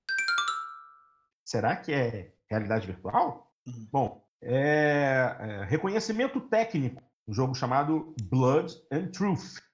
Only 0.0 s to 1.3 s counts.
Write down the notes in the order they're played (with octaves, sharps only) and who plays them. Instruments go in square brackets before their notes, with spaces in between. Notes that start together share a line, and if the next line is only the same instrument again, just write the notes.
[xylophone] G6
D7
F6
D6
E6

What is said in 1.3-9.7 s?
Será que é realidade virtual? Uhum. Bom, é, é, reconhecimento técnico, um jogo chamado Blood and Truth.